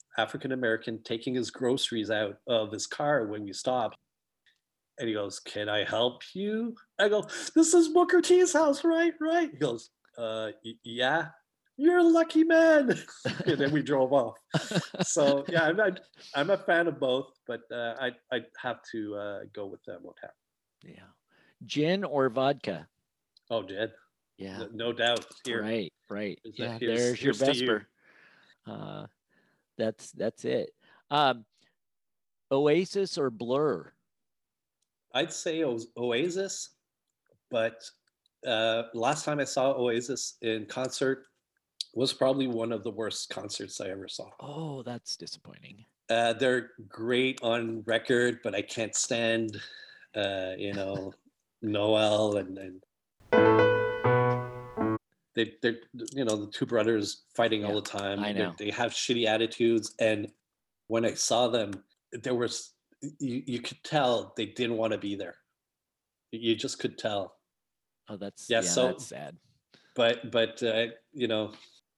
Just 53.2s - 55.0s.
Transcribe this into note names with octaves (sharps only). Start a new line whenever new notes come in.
A2 A3 B4
A4
B4
B2 B3
A2 A3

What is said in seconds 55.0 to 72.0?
they, they're, you know, the two brothers fighting all the time. I They- know. They, have shitty attitudes. And when I saw them, there was, you, you could tell they didn't want to be there. You just could tell. Oh, that's Yeah, yeah, so- that's sad. but but uh, you know